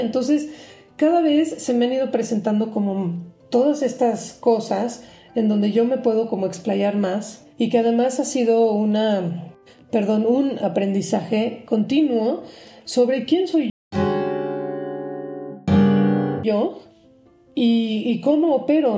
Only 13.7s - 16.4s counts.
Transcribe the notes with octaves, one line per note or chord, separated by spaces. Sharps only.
D3 G#3 C#4 F#4 G4
G2 C#3 G3 A#3 B3 D4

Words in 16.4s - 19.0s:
yo y, cómo opero,